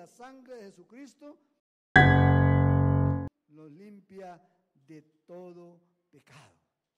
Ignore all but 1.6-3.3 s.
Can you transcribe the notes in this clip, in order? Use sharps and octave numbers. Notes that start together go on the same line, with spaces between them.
F#1 F#5 G#6 B6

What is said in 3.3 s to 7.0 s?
nos limpia de todo pecado.